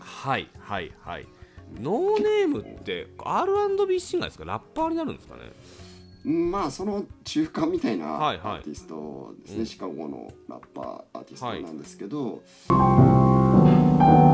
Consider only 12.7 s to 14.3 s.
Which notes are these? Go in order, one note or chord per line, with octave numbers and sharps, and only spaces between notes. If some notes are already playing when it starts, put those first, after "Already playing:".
Already playing: C2 C3 F3 C6 C#6
G5
C2 C3 F3
D#2 D3 F#3 B3
G5
D#2 D3 F#3 B3 F#5